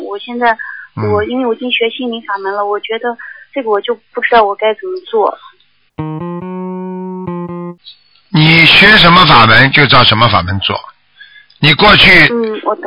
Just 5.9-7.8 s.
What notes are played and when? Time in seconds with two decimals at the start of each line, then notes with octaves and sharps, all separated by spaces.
5.99 D#3
6.20 F3
6.42 F#3
7.27 F3
7.49 F3